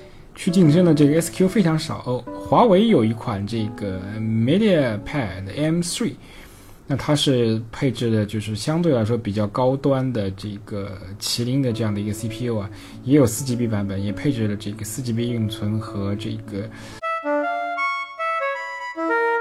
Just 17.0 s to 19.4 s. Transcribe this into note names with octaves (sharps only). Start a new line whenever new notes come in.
E5
D4
F5
C#6
E5
C#5
B5
B5
E4
A#4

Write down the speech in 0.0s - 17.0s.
去竞争的这个 SQ 非常少。哦华为有一款这个 MediaPad M3。那它是配置的，就是相对来说比较高端的这个麒麟的这样的一个 CPU 啊，也有四 GB 版本，也配置了这个四 GB 运存和这个